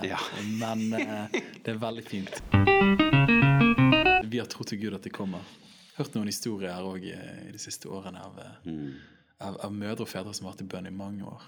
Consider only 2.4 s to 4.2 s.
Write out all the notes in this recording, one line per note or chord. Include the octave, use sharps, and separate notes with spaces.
G2
G4
G3
D#4
C#3
A#3
C#3
A#3
C3
D#4
F#4